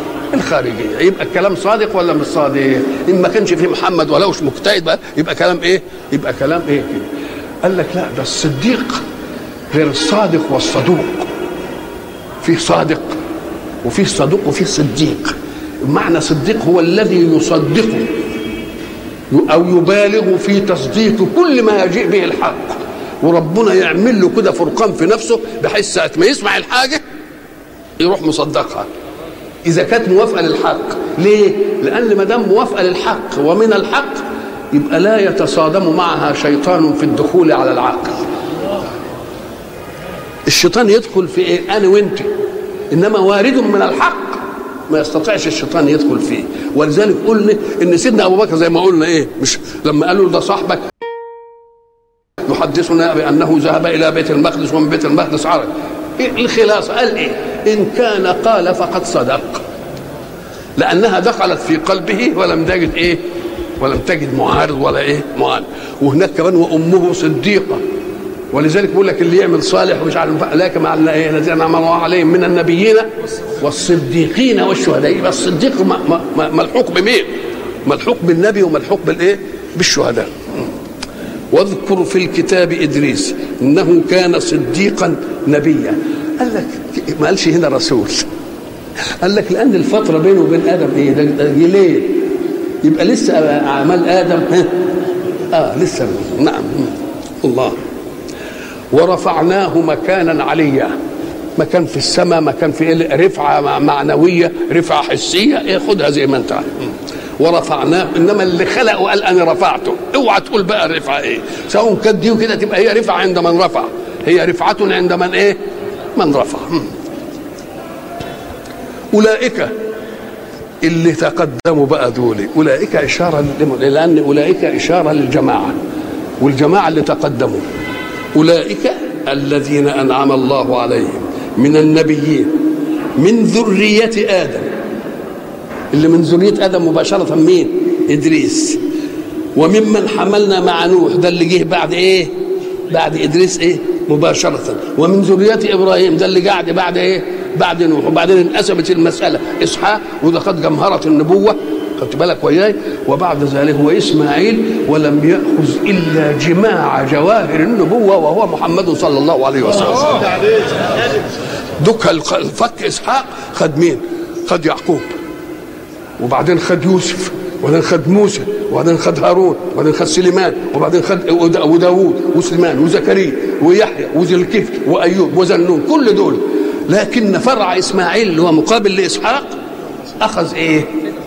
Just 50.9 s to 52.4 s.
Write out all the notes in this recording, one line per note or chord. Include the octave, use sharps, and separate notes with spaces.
A#4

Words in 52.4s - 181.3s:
يحدثنا بأنه ذهب إلى بيت المقدس ومن بيت المقدس عرج إيه الخلاصة؟ قال إيه؟ إن كان قال فقد صدق. لأنها دخلت في قلبه ولم تجد إيه؟ ولم تجد معارض ولا إيه؟ معارض. وهناك كمان وأمه صديقة. ولذلك بيقول لك اللي يعمل صالح ومش عارف لكن مع الذين انعم الله عليهم من النبيين والصديقين والشهداء يبقى الصديق ملحوق بمين؟ ملحوق بالنبي وملحوق بالايه؟ بالشهداء. واذكر في الكتاب إدريس إنه كان صديقا نبيا. قال لك ما قالش هنا رسول. قال لك لأن الفترة بينه وبين آدم إيه؟ ده جيلين. يبقى لسه أعمال آدم آه لسه نعم الله ورفعناه مكانا عليا. مكان في السماء مكان في رفعة معنوية رفعة حسية. إيه خدها زي ما انت ورفعناه. إنما اللي خلق وقال أنا رفعته. اوعى تقول بقى الرفعة إيه. سواء كانت دي وكده تبقى هي رفعة عند من رفع. هي رفعة عند من إيه؟ من رفع. أولئك اللي تقدموا بقى دول. أولئك إشارة لأن أولئك إشارة للجماعة. والجماعة اللي تقدموا. أولئك الذين أنعم الله عليهم من النبيين من ذرية آدم اللي من ذرية آدم مباشرة مين؟ إدريس وممن حملنا مع نوح ده اللي جه بعد إيه؟ بعد إدريس إيه؟ مباشرة ومن ذرية إبراهيم ده اللي قاعد بعد إيه؟ بعد نوح وبعدين انقسمت المسألة إسحاق وده قد جمهرة النبوة خدت بالك وياي وبعد ذلك هو إسماعيل ولم يأخذ إلا جماع جواهر النبوة وهو محمد صلى الله عليه وسلم. دك الفك إسحاق خد مين؟ خد يعقوب. وبعدين خد يوسف وبعدين خد موسى وبعدين خد هارون وبعدين خد سليمان وبعدين خد وداوود وسليمان وزكريا ويحيى وذي الكفل وأيوب وزنون كل دول. لكن فرع إسماعيل اللي هو مقابل لإسحاق أخذ إيه؟